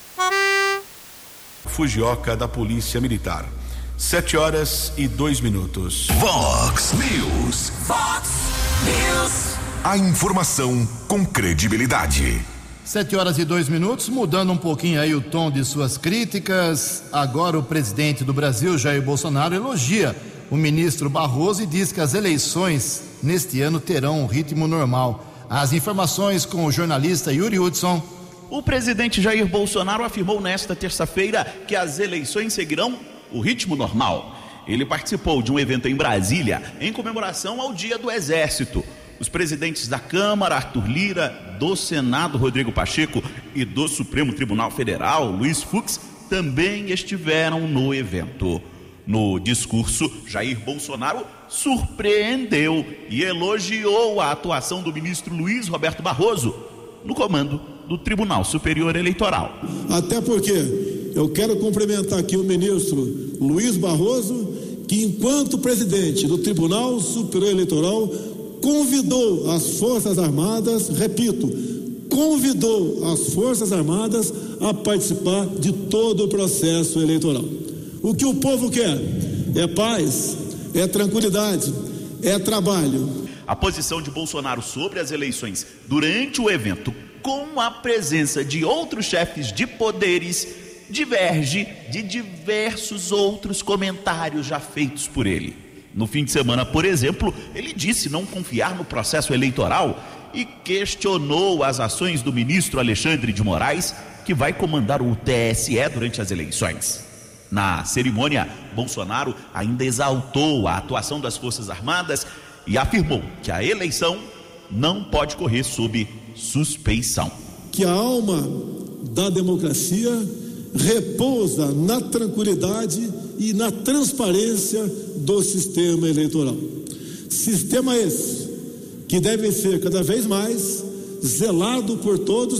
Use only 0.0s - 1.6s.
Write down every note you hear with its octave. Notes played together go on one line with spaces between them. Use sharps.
F#4
G4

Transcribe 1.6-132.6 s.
Fujioka da Polícia Militar. Sete horas e dois minutos. Vox News. Vox News. A informação com credibilidade. Sete horas e dois minutos, mudando um pouquinho aí o tom de suas críticas. Agora o presidente do Brasil, Jair Bolsonaro, elogia o ministro Barroso e diz que as eleições neste ano terão um ritmo normal. As informações com o jornalista Yuri Hudson. O presidente Jair Bolsonaro afirmou nesta terça-feira que as eleições seguirão o ritmo normal. Ele participou de um evento em Brasília em comemoração ao Dia do Exército. Os presidentes da Câmara, Arthur Lira, do Senado, Rodrigo Pacheco, e do Supremo Tribunal Federal, Luiz Fux, também estiveram no evento. No discurso, Jair Bolsonaro surpreendeu e elogiou a atuação do ministro Luiz Roberto Barroso no comando do Tribunal Superior Eleitoral. Até porque eu quero cumprimentar aqui o ministro Luiz Barroso, que, enquanto presidente do Tribunal Superior Eleitoral, convidou as Forças Armadas, repito, convidou as Forças Armadas a participar de todo o processo eleitoral. O que o povo quer é paz, é tranquilidade, é trabalho. A posição de Bolsonaro sobre as eleições durante o evento, com a presença de outros chefes de poderes, diverge de diversos outros comentários já feitos por ele. No fim de semana, por exemplo, ele disse não confiar no processo eleitoral e questionou as ações do ministro Alexandre de Moraes, que vai comandar o TSE durante as eleições. Na cerimônia, Bolsonaro ainda exaltou a atuação das Forças Armadas e afirmou que a eleição não pode correr sob suspeição. Que a alma da democracia repousa na tranquilidade e na transparência do sistema eleitoral. Sistema esse que deve ser cada vez mais zelado por todos